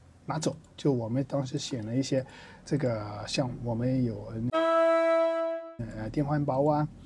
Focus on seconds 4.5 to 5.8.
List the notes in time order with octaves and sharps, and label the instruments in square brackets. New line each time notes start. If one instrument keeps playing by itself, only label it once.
[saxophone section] E4 E5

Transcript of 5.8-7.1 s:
呃电饭煲啊，